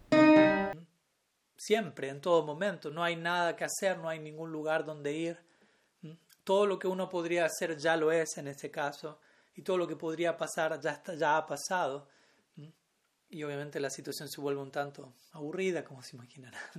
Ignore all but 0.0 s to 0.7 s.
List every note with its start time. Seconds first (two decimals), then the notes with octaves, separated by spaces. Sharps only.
0.12 D#4
0.36 G3